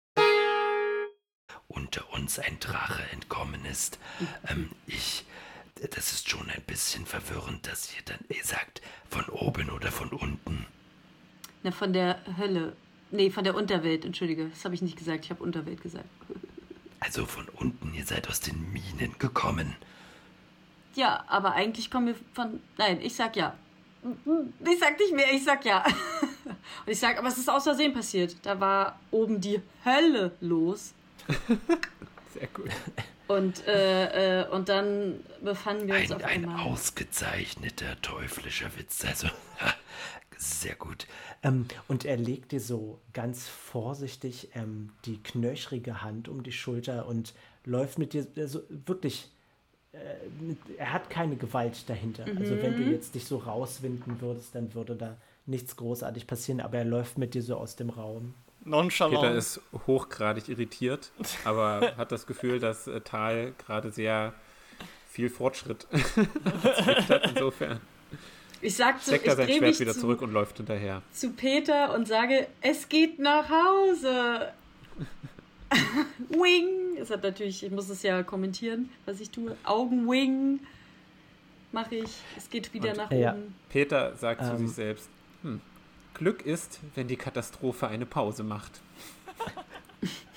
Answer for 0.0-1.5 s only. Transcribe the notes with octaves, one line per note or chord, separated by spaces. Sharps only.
A#3 G#4 A#4